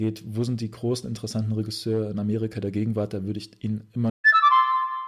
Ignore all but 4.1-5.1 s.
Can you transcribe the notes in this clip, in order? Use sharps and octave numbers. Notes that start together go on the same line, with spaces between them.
A6
E6
D6
C6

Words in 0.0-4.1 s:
geht, wo sind die großen interessanten Regisseure in Amerika der Gegenwart, da würde ich ihn immer